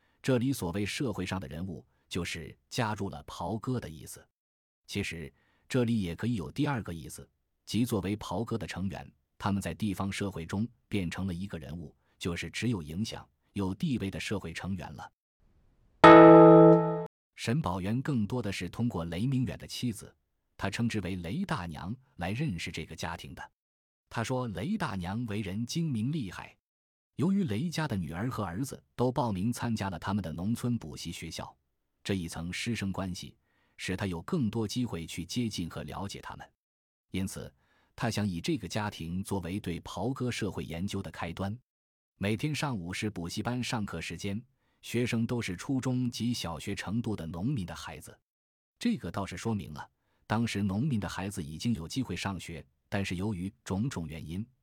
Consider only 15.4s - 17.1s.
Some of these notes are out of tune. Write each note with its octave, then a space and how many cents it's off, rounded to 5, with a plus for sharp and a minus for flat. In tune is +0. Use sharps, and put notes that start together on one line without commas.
E3 +0 A4 +0 D#5 +0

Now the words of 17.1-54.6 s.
沈宝元更多的是通过雷明远的妻子，他称之为雷大娘来认识这个家庭的。他说，雷大娘为人精明厉害。由于雷家的女儿和儿子都报名参加了他们的农村补习学校，这一层师生关系使他有更多机会去接近和了解他们。因此，他想以这个家庭作为对袍哥社会研究的开端。每天上午是补习班上课时间，学生都是初中及小学程度的农民的孩子。这个倒是说明了，当时农民的孩子已经有机会上学，但是由于种种原因。